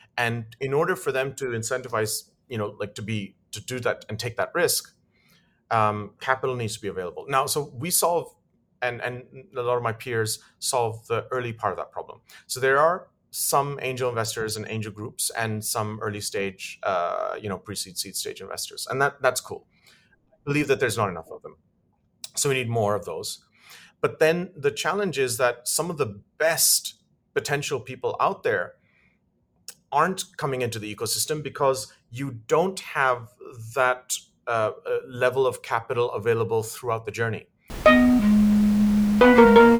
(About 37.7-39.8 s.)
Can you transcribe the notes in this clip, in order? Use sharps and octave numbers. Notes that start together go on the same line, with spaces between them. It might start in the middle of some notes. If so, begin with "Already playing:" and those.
B3 D#5
G#3
B3 B4
A#3 A#4
G#3
A#3 A#4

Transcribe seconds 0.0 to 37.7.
And in order for them to incentivize, you know, like to be to do that and take that risk, um, capital needs to be available. Now, so we solve, and and a lot of my peers solve the early part of that problem. So there are some angel investors and angel groups, and some early stage, uh, you know, pre-seed, seed stage investors, and that that's cool. I believe that there's not enough of them, so we need more of those. But then the challenge is that some of the best potential people out there aren't coming into the ecosystem because you don't have that uh, uh, level of capital available throughout the journey.